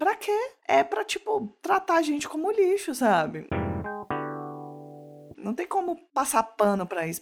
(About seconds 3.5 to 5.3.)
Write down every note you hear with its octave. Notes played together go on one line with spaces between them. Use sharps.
F2 G#2 C3 E3 G3 A#3
G#3 G5
D3 B3 E4 F#4 G4